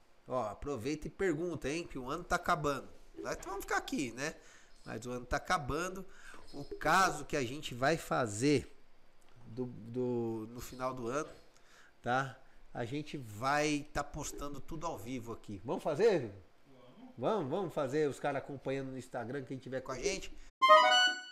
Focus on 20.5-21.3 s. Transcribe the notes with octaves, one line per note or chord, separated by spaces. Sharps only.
C6
D#5
B5
F#5
F#6